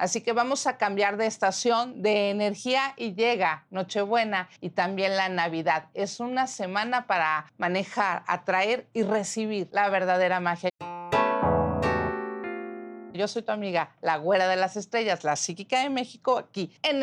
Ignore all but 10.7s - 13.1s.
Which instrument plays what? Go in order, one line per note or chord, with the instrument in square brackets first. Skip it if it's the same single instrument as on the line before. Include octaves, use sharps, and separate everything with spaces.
[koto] F3
[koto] A3 B3 C#4 [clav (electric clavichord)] G4
[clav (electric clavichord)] E2 G#2 C#3
[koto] F#4 G4 A4
[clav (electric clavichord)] F4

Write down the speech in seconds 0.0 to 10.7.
Así que vamos a cambiar de estación, de energía y llega Nochebuena y también la Navidad. Es una semana para manejar, atraer y recibir la verdadera magia.